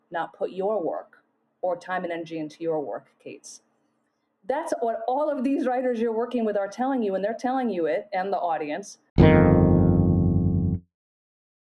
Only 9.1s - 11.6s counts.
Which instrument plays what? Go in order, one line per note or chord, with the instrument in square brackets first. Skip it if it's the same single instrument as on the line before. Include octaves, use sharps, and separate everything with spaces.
[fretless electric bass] G1 F2 A2 D#3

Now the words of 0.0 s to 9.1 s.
not put your work or time and energy into your work, Caits? That's what all of these writers you're working with are telling you, and they're telling you it and the audience